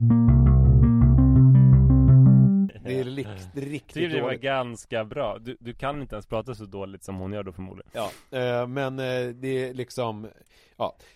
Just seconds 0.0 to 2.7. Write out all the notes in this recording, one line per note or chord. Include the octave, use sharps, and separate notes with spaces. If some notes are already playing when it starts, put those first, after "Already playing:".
Already playing: A#2
A#3
C2
C2
A#2
A#3
C2
C4
C3
G3
C2
C4
C3
G3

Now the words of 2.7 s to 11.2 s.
det är likt, riktigt Tycker det var dåligt. ganska bra du, du kan inte ens prata så dåligt som hon gör då förmodligen Ja, eh, men eh, det är liksom Ja,